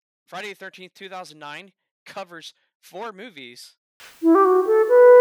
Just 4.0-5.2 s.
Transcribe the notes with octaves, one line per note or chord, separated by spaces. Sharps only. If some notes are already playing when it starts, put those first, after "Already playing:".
E4
G4
F#4
A4
B4